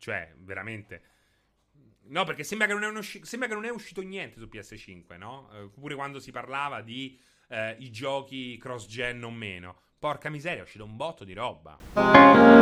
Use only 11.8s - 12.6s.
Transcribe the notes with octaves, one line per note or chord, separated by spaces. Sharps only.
C3 F3 G#3
C#4 F4
A#3 C#4